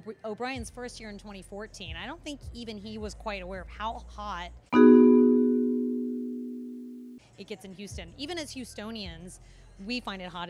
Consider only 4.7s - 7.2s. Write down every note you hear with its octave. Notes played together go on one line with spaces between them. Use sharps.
B3 D#4 F#4 G#4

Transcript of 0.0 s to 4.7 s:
O'Brien's first year in 2014, I don't think even he was quite aware of how hot